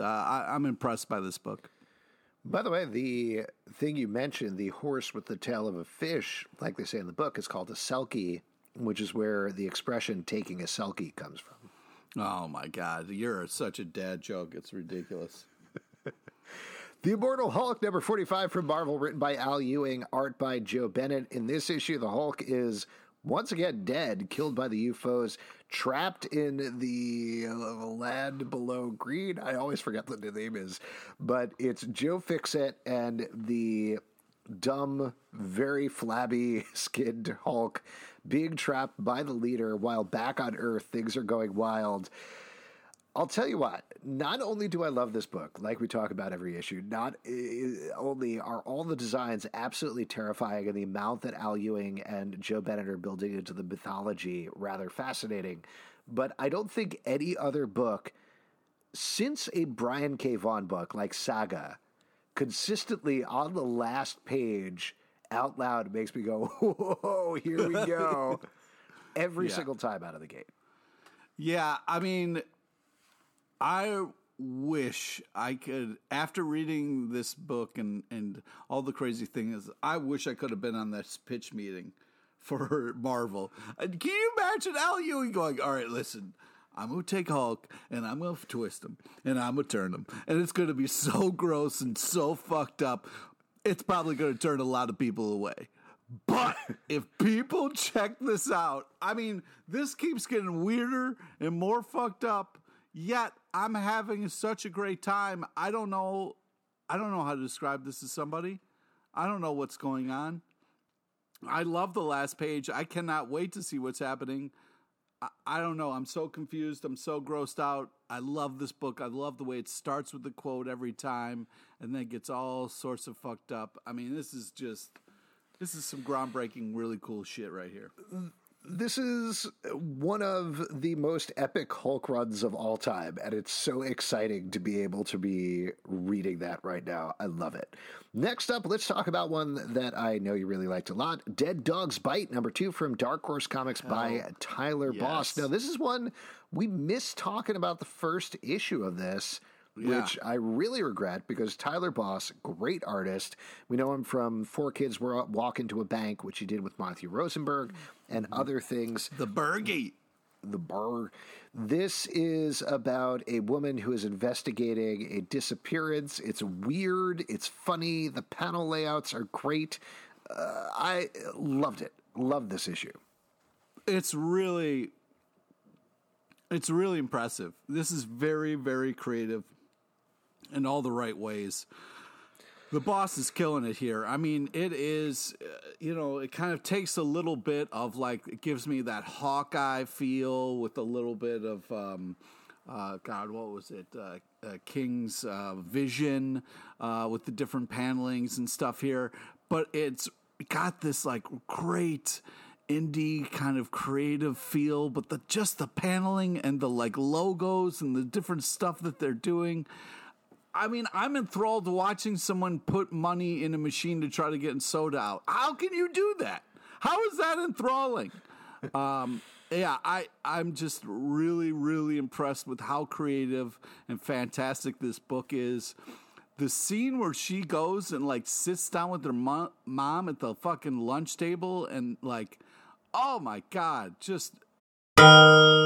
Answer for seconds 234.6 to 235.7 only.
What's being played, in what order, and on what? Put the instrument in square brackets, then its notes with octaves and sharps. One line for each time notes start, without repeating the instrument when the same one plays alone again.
[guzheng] D#3 B4 [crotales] D#6 F6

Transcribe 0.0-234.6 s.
Uh, I, I'm impressed by this book. By the way, the thing you mentioned, the horse with the tail of a fish, like they say in the book, is called a selkie, which is where the expression taking a selkie comes from. Oh my God. You're such a dad joke. It's ridiculous. The Immortal Hulk, number 45 from Marvel, written by Al Ewing, art by Joe Bennett. In this issue, the Hulk is once again dead, killed by the U-Foes, trapped in the land below green. I always forget what the name is, but it's Joe Fixit and the dumb, very flabby skinned Hulk being trapped by the leader while back on Earth things are going wild. I'll tell you what, not only do I love this book, like we talk about every issue, not uh, only are all the designs absolutely terrifying and the amount that Al Ewing and Joe Bennett are building into the mythology rather fascinating, but I don't think any other book since a Brian K. Vaughan book like Saga consistently on the last page out loud makes me go, whoa, here we go. every yeah. single time out of the gate. Yeah, I mean, I wish I could after reading this book and and all the crazy things I wish I could have been on this pitch meeting for Marvel. Uh, can you imagine Al Ewing going, "All right, listen, I'm going to take Hulk and I'm going to twist him and I'm going to turn him. And it's going to be so gross and so fucked up. It's probably going to turn a lot of people away. But if people check this out, I mean, this keeps getting weirder and more fucked up Yet I'm having such a great time. I don't know I don't know how to describe this to somebody. I don't know what's going on. I love the last page. I cannot wait to see what's happening. I, I don't know. I'm so confused. I'm so grossed out. I love this book. I love the way it starts with the quote every time and then gets all sorts of fucked up. I mean, this is just this is some groundbreaking, really cool shit right here this is one of the most epic Hulk runs of all time, and it's so exciting to be able to be reading that right now. I love it. Next up, let's talk about one that I know you really liked a lot Dead Dog's Bite, number two from Dark Horse Comics oh, by Tyler yes. Boss. Now, this is one we missed talking about the first issue of this yeah. which I really regret because Tyler Boss, great artist. We know him from Four Kids Walk Into a Bank, which he did with Matthew Rosenberg, and mm-hmm. other things. The Burgie. The Burr. This is about a woman who is investigating a disappearance. It's weird. It's funny. The panel layouts are great. Uh, I loved it. Loved this issue. it's really it's really impressive. This is very very creative in all the right ways. The boss is killing it here. I mean, it is, uh, you know, it kind of takes a little bit of like, it gives me that Hawkeye feel with a little bit of, um, uh, God, what was it? Uh, uh, King's uh, vision uh, with the different panelings and stuff here. But it's got this like great indie kind of creative feel, but the just the paneling and the like logos and the different stuff that they're doing. I mean, I'm enthralled watching someone put money in a machine to try to get soda out. How can you do that? How is that enthralling? Um, yeah, I I'm just really really impressed with how creative and fantastic this book is. The scene where she goes and like sits down with her mo- mom at the fucking lunch table and like, oh my god, just